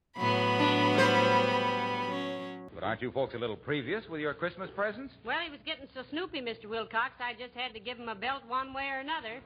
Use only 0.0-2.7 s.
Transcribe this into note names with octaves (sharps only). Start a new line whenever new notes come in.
A2 F#3 B3 B5
D4
G3 C5
F#3 C#4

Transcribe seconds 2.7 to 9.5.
But aren't you folks a little previous with your Christmas presents? Well, he was getting so snoopy, Mr. Wilcox, I just had to give him a belt one way or another.